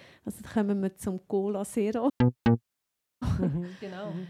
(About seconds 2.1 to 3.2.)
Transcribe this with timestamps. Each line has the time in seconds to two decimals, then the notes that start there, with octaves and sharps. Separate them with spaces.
2.20 B2
2.46 A#2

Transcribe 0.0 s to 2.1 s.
Also da kommen wir zum Cola Zero.